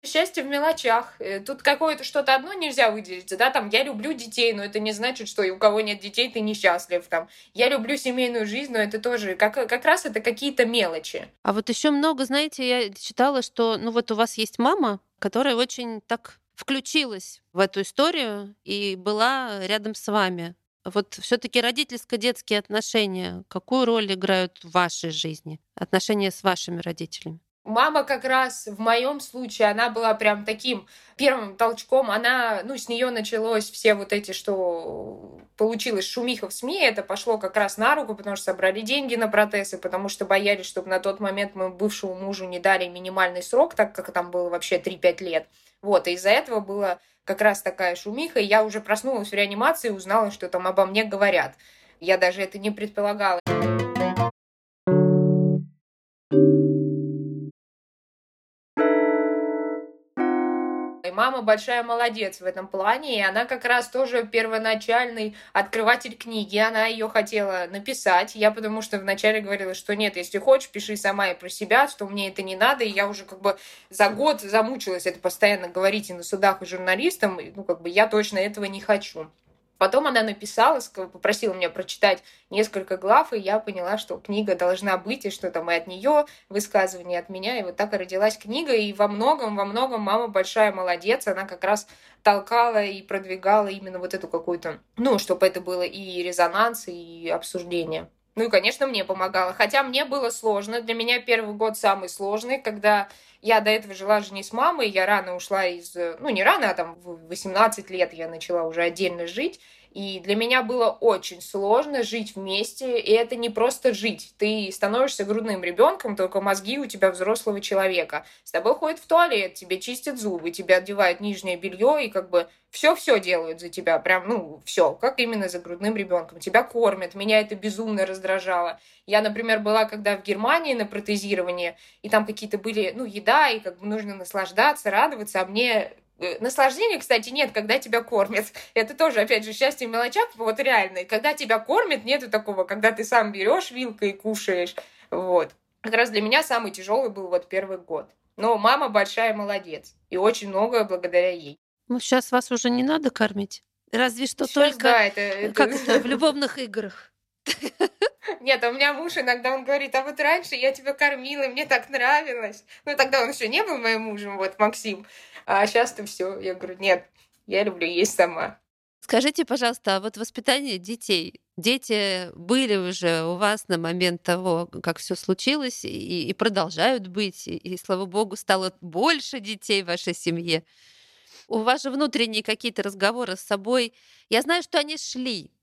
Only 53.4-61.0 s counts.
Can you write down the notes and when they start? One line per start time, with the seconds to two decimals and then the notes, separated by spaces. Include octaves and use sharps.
53.47 D3 F3 A3
53.62 A2 A3
53.79 B3
53.95 F#3 B3
54.16 A#2 F4
54.87 D3 F#3
56.31 D3 C4 D4 D#4 G4 C#5
58.77 D4 D#4 A4 B4 E5
60.17 C4 D#4 F4 F#5